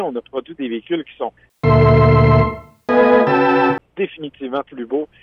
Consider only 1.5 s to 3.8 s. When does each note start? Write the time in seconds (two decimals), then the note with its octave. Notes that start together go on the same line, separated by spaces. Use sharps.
1.64 D2 A#2 A3 E5 C6
2.89 A3 B3 F4 B4 D#5 G#5
3.27 C#3 F#4 B4 G5 A5 E6